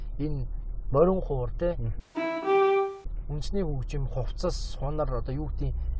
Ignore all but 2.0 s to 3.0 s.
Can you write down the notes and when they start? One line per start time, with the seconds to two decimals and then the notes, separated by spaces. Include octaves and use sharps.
2.16 E4
2.46 G4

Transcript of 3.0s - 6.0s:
үндэсний хөгжим хувцас хунар одоо юу гэдэг